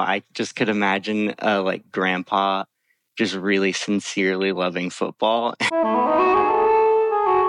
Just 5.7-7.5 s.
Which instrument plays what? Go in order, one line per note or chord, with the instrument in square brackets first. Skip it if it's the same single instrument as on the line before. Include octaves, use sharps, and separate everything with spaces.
[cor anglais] E4
A3
B3
D#4
F#4
G#4
A4
G#4
F#4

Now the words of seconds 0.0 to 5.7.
I just could imagine uh like grandpa just really sincerely loving football